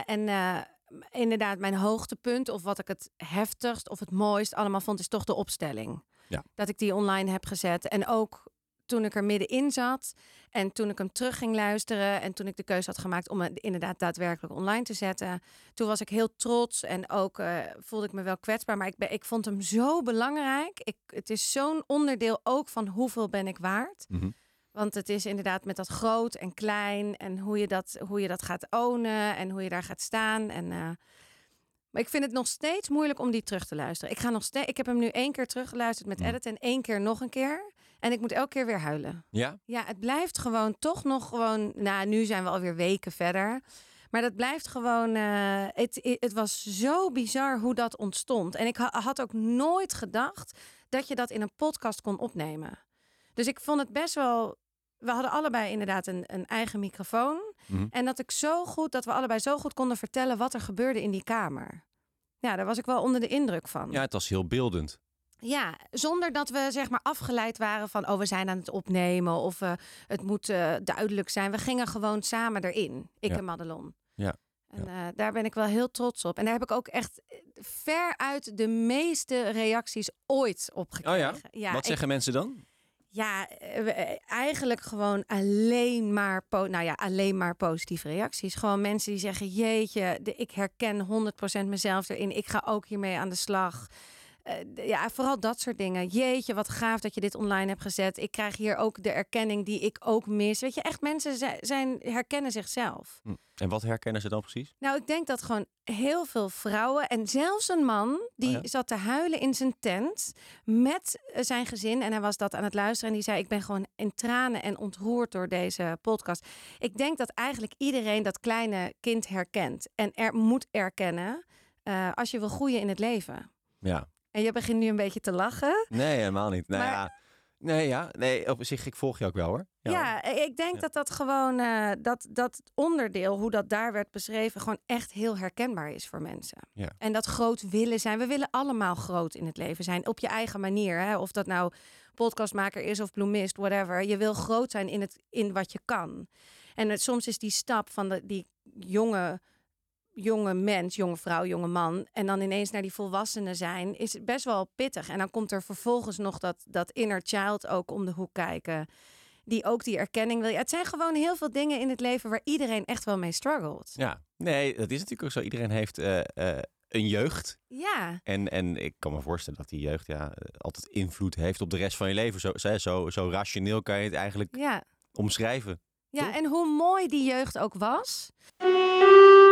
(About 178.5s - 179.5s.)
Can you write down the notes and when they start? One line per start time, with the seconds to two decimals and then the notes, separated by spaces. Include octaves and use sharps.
178.62 F#4
179.00 G4